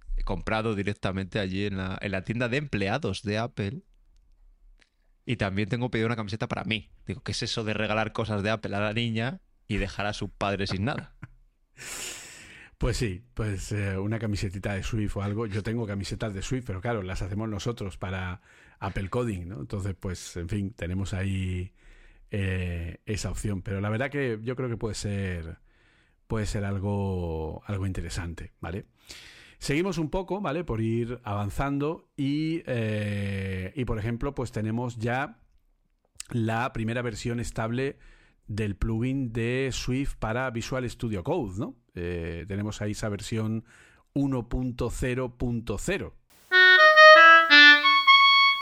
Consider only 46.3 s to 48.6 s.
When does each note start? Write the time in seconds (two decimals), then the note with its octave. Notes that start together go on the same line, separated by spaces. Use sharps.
46.52 F#4
46.78 D#5
46.96 D#5
47.16 E4
47.50 D4
47.84 C#6
48.07 C#6